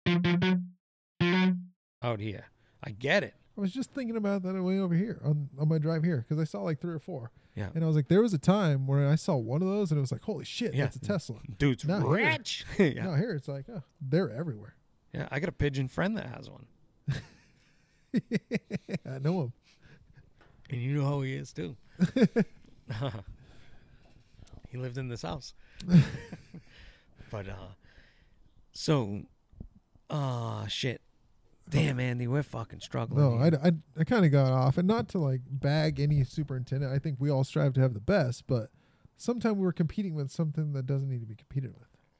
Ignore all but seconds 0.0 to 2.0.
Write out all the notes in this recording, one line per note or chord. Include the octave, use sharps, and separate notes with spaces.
F3
F3
F#3
F3
F#3